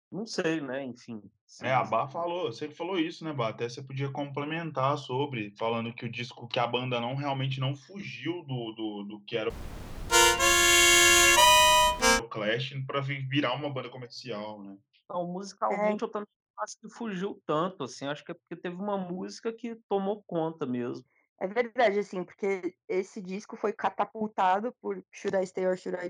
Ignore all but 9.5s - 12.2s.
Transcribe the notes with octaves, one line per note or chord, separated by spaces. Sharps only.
F4 A#4 B4
F4 C#5
D#5 B5
A#3 C4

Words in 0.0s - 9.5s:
Não sei, né, enfim, É, a Bá falou, sempre falou isso, né, Bá, até você podia complementar sobre, falando que o disco que a banda não realmente não fugiu do do do que era